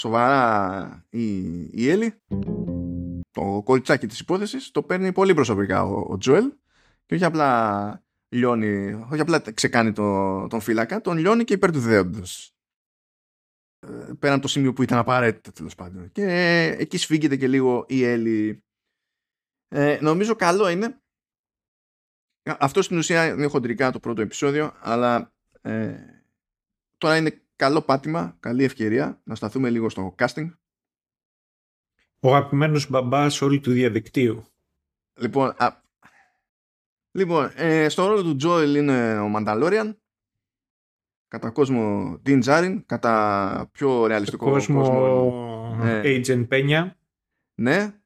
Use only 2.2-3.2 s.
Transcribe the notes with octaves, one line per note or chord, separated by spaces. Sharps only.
C#2 G2 G3
A1 F3 G#3
E1 F2 C4